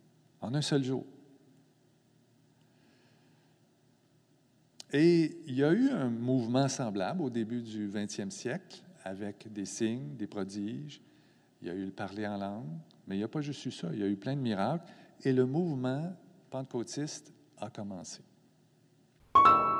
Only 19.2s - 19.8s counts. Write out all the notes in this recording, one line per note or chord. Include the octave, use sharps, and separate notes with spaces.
C#6
E6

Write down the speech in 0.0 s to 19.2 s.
en un seul jour. Et il y a eu un mouvement semblable au début du 20e siècle avec des signes, des prodiges, il y a eu le parler en langue, mais il n'y a pas juste eu ça, il y a eu plein de miracles, et le mouvement pentecôtiste a commencé.